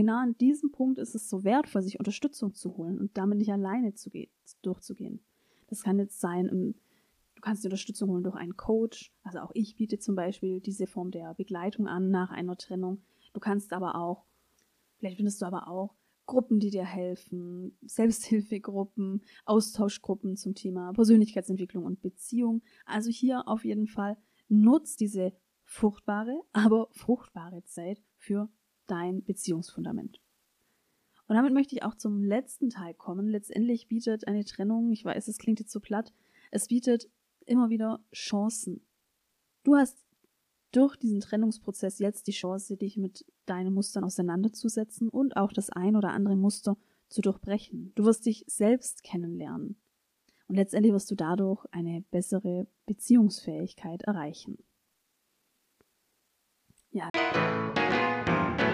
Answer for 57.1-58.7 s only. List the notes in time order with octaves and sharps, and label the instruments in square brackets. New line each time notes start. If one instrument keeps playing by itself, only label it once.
[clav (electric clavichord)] E4 F4 A#4 D#5 F#5
A2 C#3 E3 B4
G#3 A#3 C#4 D#4 F#4 G#4
A#2 B3 F4 G#4
E2 G2 A#2 F3
A2 F#3 A3 B3 C#4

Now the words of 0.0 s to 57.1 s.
genau an diesem Punkt ist es so wertvoll, sich Unterstützung zu holen und damit nicht alleine zu gehen, durchzugehen. Das kann jetzt sein, du kannst dir Unterstützung holen durch einen Coach. Also auch ich biete zum Beispiel diese Form der Begleitung an nach einer Trennung. Du kannst aber auch, vielleicht findest du aber auch Gruppen, die dir helfen, Selbsthilfegruppen, Austauschgruppen zum Thema Persönlichkeitsentwicklung und Beziehung. Also hier auf jeden Fall nutz diese furchtbare, aber fruchtbare Zeit für dein Beziehungsfundament. Und damit möchte ich auch zum letzten Teil kommen. Letztendlich bietet eine Trennung, ich weiß, es klingt jetzt so platt, es bietet immer wieder Chancen. Du hast durch diesen Trennungsprozess jetzt die Chance, dich mit deinen Mustern auseinanderzusetzen und auch das ein oder andere Muster zu durchbrechen. Du wirst dich selbst kennenlernen. Und letztendlich wirst du dadurch eine bessere Beziehungsfähigkeit erreichen. Ja,